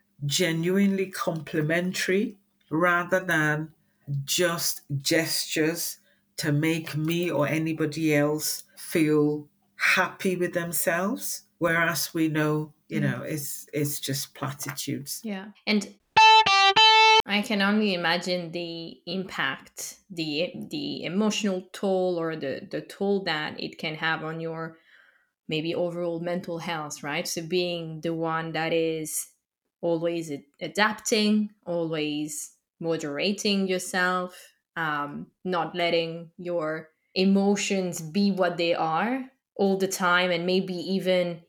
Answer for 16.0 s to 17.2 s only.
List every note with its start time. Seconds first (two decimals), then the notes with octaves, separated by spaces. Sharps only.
16.17 A4
16.47 G4
16.77 A4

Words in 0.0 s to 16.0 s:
genuinely complementary rather than just gestures to make me or anybody else feel happy with themselves. whereas we know you know mm. it's it's just platitudes. Yeah. And